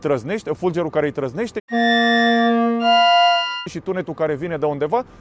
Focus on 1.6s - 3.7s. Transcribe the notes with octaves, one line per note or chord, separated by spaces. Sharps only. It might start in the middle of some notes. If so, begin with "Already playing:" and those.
A#3 A6 A#6
F5 B5 F6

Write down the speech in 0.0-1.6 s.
trăznește, fulgerul care îi trăznește